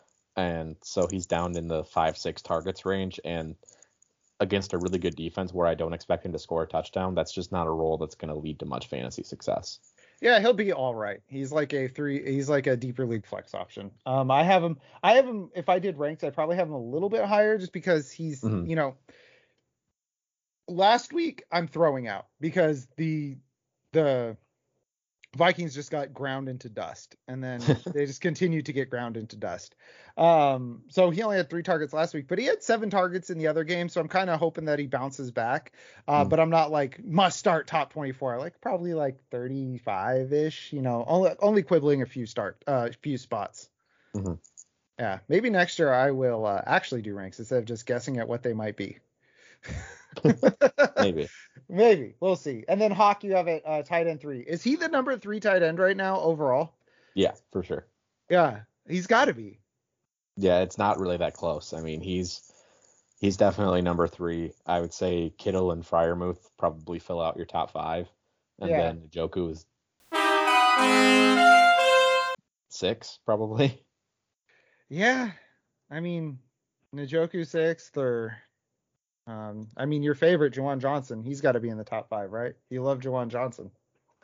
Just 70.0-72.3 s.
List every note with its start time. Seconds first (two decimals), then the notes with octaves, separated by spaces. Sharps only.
70.12 D#4 E4 G4
70.45 F#5 B5 D#6
70.77 G#3 C4
71.36 F5
71.78 C5